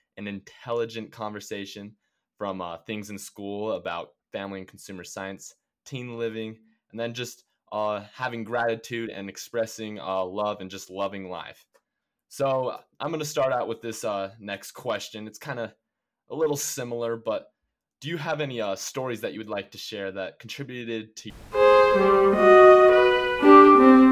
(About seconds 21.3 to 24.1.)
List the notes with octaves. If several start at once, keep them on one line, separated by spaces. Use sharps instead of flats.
G#4 C5
G3
F#4 D#5
B4
D4 G4
C4